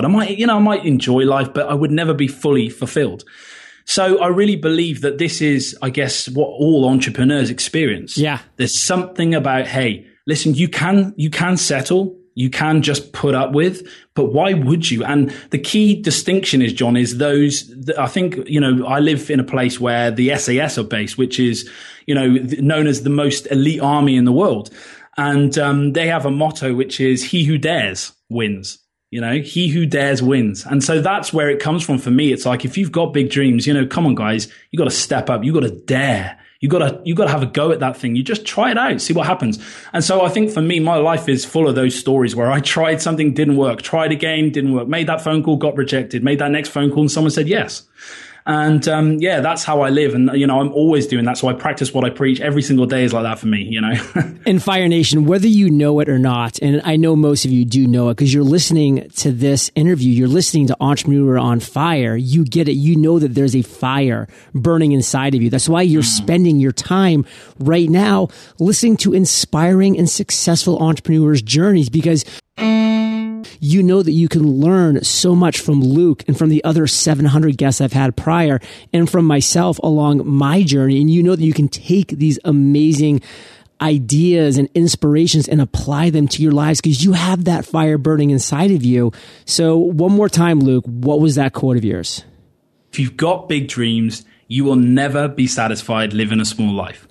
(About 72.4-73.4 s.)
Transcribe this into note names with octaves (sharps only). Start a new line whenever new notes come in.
A3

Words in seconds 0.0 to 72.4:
I might, you know, I might enjoy life, but I would never be fully fulfilled. So I really believe that this is, I guess, what all entrepreneurs experience. Yeah. There's something about, hey, listen, you can, you can settle you can just put up with, but why would you? And the key distinction is, John, is those, I think, you know, I live in a place where the SAS are based, which is, you know, known as the most elite army in the world. And um, they have a motto, which is he who dares wins. You know, he who dares wins. And so that's where it comes from for me. It's like, if you've got big dreams, you know, come on, guys, you got to step up. You got to dare. You gotta, you gotta have a go at that thing. You just try it out, see what happens. And so I think for me, my life is full of those stories where I tried something, didn't work, tried again, didn't work, made that phone call, got rejected, made that next phone call and someone said yes. And um, yeah, that's how I live. And, you know, I'm always doing that. So I practice what I preach. Every single day is like that for me, you know. in Fire Nation, whether you know it or not, and I know most of you do know it because you're listening to this interview, you're listening to Entrepreneur on Fire. You get it. You know that there's a fire burning inside of you. That's why you're mm. spending your time right now listening to inspiring and successful entrepreneurs' journeys because